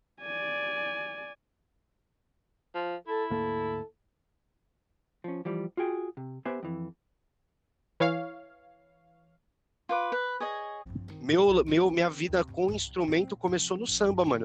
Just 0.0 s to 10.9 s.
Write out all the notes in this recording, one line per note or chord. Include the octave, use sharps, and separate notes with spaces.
D5 G#5
F3
E4 A4
D2 G#2 A#3 A4
F3 C#4
E3 F3 G3
F4 F#4 G#4 G5
C3
B3 G4 B4 C5 E5 G#5
F2 E3
E3 C#5 F5
F4 B4 D6
B4
G#4 C#5 D#5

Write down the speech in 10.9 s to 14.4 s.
Meu, meu, minha vida com instrumento começou no samba, mano.